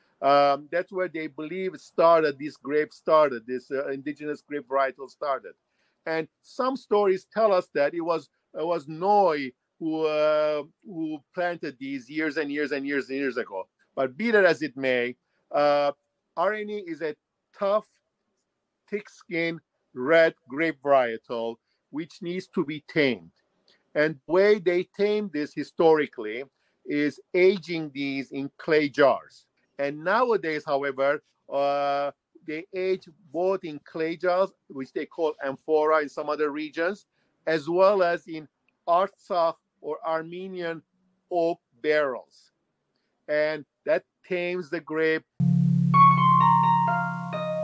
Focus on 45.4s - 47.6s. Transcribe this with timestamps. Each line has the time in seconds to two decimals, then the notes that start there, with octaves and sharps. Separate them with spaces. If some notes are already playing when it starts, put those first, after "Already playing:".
Already playing: C#3 F3
45.94 C#6
46.11 C#6
46.17 C6
46.40 A#5
46.63 A#5
46.87 F5
47.33 D#5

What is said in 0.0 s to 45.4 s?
Um, that's where they believe started. This grape started. This uh, indigenous grape varietal started, and some stories tell us that it was it was Noah who uh, who planted these years and years and years and years ago. But be that as it may, uh, Areni is a tough, thick-skinned red grape varietal which needs to be tamed. And the way they tame this historically is aging these in clay jars. And nowadays, however, uh, they age both in clay jars, which they call amphora in some other regions, as well as in Artsakh or Armenian oak barrels. And that tames the grape